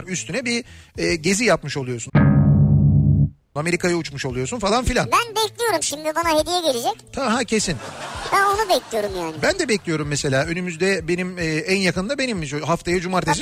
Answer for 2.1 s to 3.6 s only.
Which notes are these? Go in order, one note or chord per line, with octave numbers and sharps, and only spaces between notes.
G1 C#2 F#2 C#3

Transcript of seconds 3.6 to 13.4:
Amerika'ya uçmuş oluyorsun falan filan. Ben bekliyorum şimdi bana hediye gelecek. Ta, ha kesin. Ben onu bekliyorum yani. Ben de bekliyorum mesela önümüzde benim e, en yakında benim haftaya Ha, cumartesi.